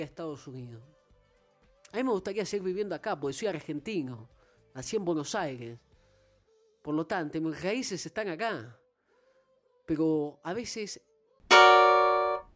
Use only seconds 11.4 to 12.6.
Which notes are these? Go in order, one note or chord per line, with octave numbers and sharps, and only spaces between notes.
F#4 A#4 C#5 D5